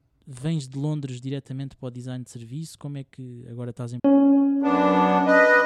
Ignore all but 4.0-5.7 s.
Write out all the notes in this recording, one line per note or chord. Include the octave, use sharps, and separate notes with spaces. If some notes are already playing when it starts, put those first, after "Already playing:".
C#4
F#2 B3 D4
B4 D#5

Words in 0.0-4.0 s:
vens de Londres diretamente para o design de serviço, como é que agora estás em